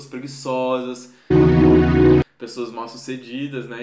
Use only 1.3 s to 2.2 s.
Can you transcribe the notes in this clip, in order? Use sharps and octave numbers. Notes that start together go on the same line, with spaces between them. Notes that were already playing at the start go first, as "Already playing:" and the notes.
Already playing: D#2 C#3 E3 B3 D#4 F#4
D#4 F#4